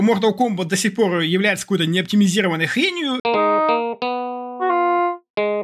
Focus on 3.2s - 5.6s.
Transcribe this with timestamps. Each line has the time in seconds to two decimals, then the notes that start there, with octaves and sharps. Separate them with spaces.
3.25 A#3
3.34 G#3 D#4
3.69 A#3
4.02 B3
4.60 F#4
4.70 F4
5.37 G#3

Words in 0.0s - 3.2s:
Mortal Kombat до сих пор является какой-то неоптимизированной хренью,